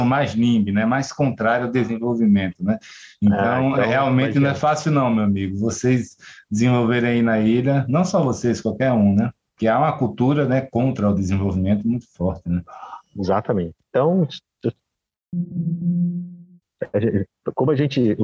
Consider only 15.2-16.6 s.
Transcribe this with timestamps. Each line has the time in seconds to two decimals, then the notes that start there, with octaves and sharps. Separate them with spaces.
15.33 F3
15.51 F3
15.57 E3
15.81 F3